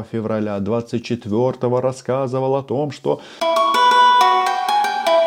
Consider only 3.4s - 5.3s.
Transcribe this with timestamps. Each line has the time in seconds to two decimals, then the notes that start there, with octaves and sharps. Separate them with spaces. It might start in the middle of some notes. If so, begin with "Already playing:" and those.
3.41 E4
3.56 C#6
3.74 B4
3.91 B4
4.21 F#4
4.46 G5
4.69 G#5
4.84 G5
5.06 E4